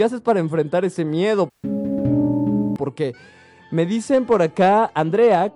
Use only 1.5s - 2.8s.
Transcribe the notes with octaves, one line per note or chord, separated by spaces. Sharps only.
G#3 C#4
C#4
D#4
B2 D4
G#3